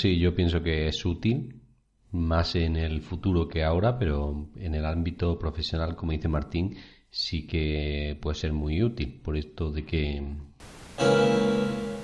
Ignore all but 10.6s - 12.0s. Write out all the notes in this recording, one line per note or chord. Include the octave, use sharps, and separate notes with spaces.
C#2 C#3 E3 A#3 E4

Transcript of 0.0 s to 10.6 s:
sí, yo pienso que es útil más en el futuro que ahora, pero en el ámbito profesional, como dice Martín, sí que puede ser muy útil por esto de que